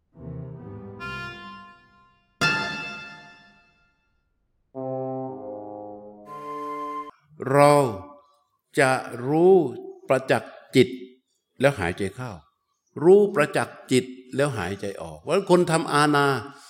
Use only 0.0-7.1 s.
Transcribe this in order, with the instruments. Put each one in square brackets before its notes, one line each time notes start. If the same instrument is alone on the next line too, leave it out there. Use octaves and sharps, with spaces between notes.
[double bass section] D#2 C3 E3
G#2 G3 B3
[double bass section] C2 [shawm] F4
[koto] F5 A5
[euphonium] C3
G#2
[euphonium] D3 [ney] C6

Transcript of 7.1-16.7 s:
เราจะรู้ประจักษ์จิตแล้วหายใจเข้ารู้ประจักษ์จิตแล้วหายใจออกว่าคนทำอาณา